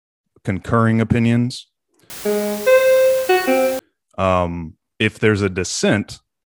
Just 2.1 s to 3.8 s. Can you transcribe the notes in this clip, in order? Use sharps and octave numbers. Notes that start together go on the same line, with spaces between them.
G#3
C5
F#4
C4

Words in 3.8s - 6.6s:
Um, if there's a dissent,